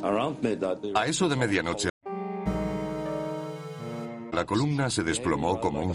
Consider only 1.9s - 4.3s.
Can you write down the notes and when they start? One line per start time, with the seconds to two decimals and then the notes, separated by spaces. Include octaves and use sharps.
2.06 F#3 G#3 G4
2.46 A#1 D3 E3 G3 D#4 A4 D#5
3.06 D5
3.78 A#2